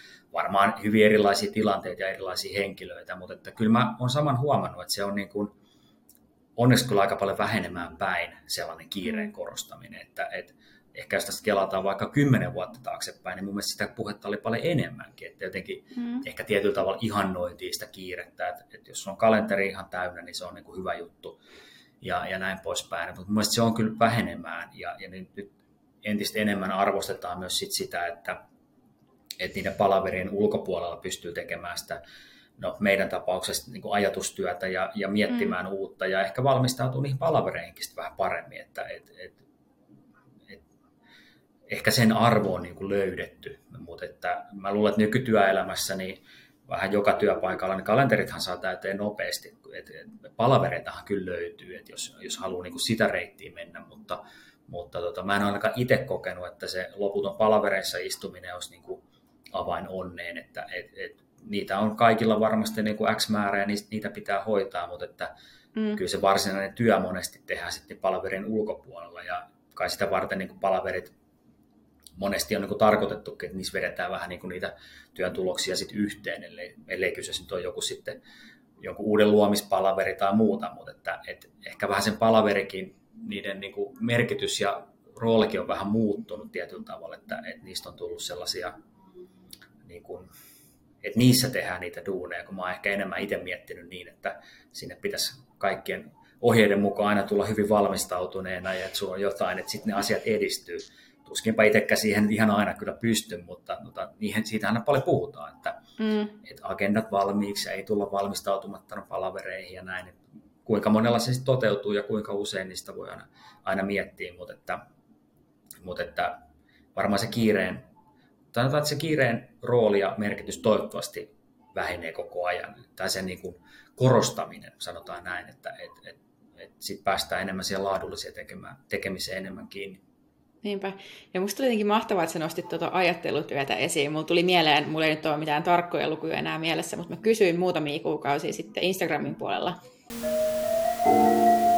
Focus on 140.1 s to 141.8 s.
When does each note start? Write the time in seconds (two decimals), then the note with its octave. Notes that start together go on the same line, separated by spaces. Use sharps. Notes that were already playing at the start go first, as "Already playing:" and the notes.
Already playing: A#3
140.23 D#5
140.63 E5
140.84 F5
141.05 A3 D4 F4 A#4 F#5
141.26 F5
141.46 F5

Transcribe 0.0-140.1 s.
Varmaan hyvin erilaisia tilanteita ja erilaisia henkilöitä, mutta että kyllä mä olen saman huomannut, että se on niin kuin, onneksi kyllä aika paljon vähenemään päin sellainen kiireen mm. korostaminen, että, että ehkä jos tästä kelataan vaikka kymmenen vuotta taaksepäin, niin mun mielestä sitä puhetta oli paljon enemmänkin, että jotenkin mm. ehkä tietyllä tavalla ihannointiin sitä kiirettä, että, että jos on kalenteri ihan täynnä, niin se on niin kuin hyvä juttu ja, ja näin poispäin. Mutta mun se on kyllä vähenemään ja, ja nyt, nyt entistä enemmän arvostetaan myös sit sitä, että, että niiden palaverien ulkopuolella pystyy tekemään sitä no, meidän tapauksessa niin kuin ajatustyötä ja, ja miettimään mm. uutta ja ehkä valmistautuu niihin palavereihinkin vähän paremmin, että et, et, et, ehkä sen arvo on niin kuin löydetty, mutta että mä luulen, että nykytyöelämässä niin vähän joka työpaikalla, niin kalenterithan saa täyteen nopeasti. Et, et, palavereitahan kyllä löytyy, että jos, jos haluaa niin kuin sitä reittiä mennä, mutta, mutta tota, mä en ainakaan itse kokenut, että se loputon palavereissa istuminen olisi niin kuin avain onneen, että et, et, niitä on kaikilla varmasti niin kuin X määrä ja niitä pitää hoitaa, mutta että mm. kyllä se varsinainen työ monesti tehdään sitten palaverin ulkopuolella ja kai sitä varten niin kuin palaverit monesti on niin kuin tarkoitettu, että niissä vedetään vähän niin kuin niitä työn tuloksia sitten yhteen, ellei, ellei kyseessä on joku sitten jonkun uuden luomispalaveri tai muuta, mutta että, että ehkä vähän sen palaverikin, niiden niin kuin merkitys ja roolikin on vähän muuttunut tietyllä tavalla, että, että niistä on tullut sellaisia, niin kuin, että niissä tehdään niitä duuneja, kun mä oon ehkä enemmän itse miettinyt niin, että sinne pitäisi kaikkien ohjeiden mukaan aina tulla hyvin valmistautuneena ja että sulla on jotain, että sitten ne asiat edistyy tuskinpa itsekään siihen ihan aina kyllä pysty, mutta mutta niihin, siitä aina paljon puhutaan, että, mm. että agendat valmiiksi ja ei tulla valmistautumatta palavereihin ja näin. Että kuinka monella se sitten toteutuu ja kuinka usein niistä voi aina, aina miettiä, mutta että, mutta että varmaan se kiireen, sanotaan, että se kiireen rooli ja merkitys toivottavasti vähenee koko ajan, tai sen niin kuin korostaminen, sanotaan näin, että että että että sitten päästään enemmän siihen laadulliseen tekemään, tekemiseen enemmän kiinni. Niinpä. Ja musta oli jotenkin mahtavaa, että sä nostit tuota ajattelutyötä esiin. Mulla tuli mieleen, mulla ei nyt ole mitään tarkkoja lukuja enää mielessä, mutta mä kysyin muutamia kuukausia sitten Instagramin puolella,